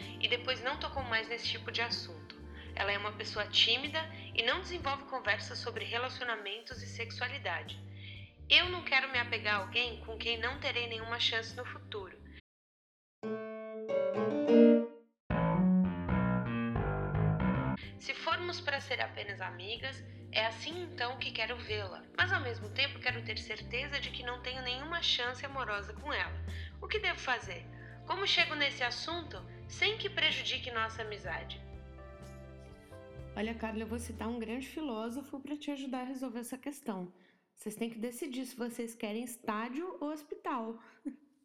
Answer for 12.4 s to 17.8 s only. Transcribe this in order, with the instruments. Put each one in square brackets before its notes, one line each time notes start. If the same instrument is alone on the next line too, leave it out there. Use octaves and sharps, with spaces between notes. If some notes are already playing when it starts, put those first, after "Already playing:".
[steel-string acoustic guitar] A3
G3 C#5
A2 G#3 A3
D4
A#3 D4 A#4 D#5
[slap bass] A1
F#3
F2
B1
A#2
G1
G#1
B1
C2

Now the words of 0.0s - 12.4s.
e depois não tocou mais nesse tipo de assunto. Ela é uma pessoa tímida e não desenvolve conversas sobre relacionamentos e sexualidade. Eu não quero me apegar a alguém com quem não terei nenhuma chance no futuro.